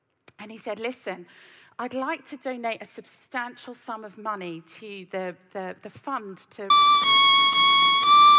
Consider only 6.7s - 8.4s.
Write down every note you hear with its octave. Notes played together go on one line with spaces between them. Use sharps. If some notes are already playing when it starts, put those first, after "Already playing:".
Already playing: D6
C#6
C#6
D6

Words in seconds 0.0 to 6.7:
And he said, Listen, I'd like to donate a substantial sum of money to the, the, the, fund to